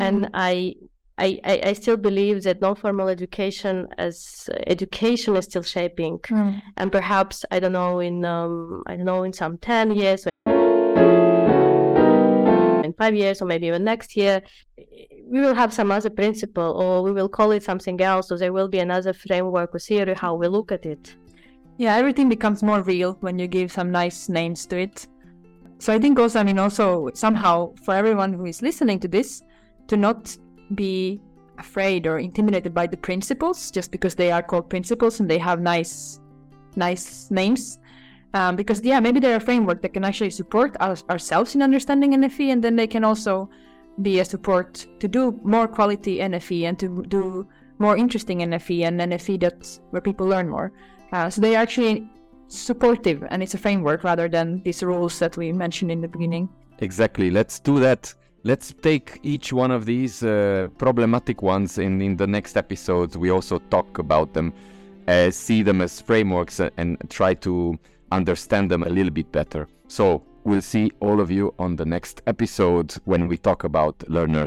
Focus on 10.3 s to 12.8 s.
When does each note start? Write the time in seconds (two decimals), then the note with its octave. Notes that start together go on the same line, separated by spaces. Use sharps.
10.46 A3 C#4 F4 A#4
10.95 F3 A3 C#4 E4 G#4
11.46 C#3 E3 A3 C#4 F#4
11.96 G3 B3 D#4 G4 A#4
12.45 F3 A3 C4 F4 A4